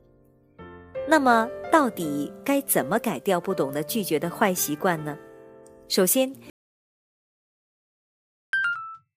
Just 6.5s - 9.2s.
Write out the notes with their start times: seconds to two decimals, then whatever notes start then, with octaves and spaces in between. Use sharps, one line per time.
8.53 G6
8.64 F6
8.76 E6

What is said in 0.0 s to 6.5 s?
那么，到底该怎么改掉不懂得拒绝的坏习惯呢？首先，